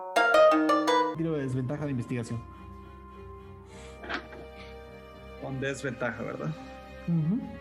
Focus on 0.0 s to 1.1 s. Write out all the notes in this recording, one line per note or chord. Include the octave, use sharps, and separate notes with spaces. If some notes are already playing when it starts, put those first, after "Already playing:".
Already playing: F#3
A#3 F5
D#5
D#3
D5
A#3 B4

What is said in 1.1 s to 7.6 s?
tiro de desventaja de investigación. Con desventaja, ¿verdad?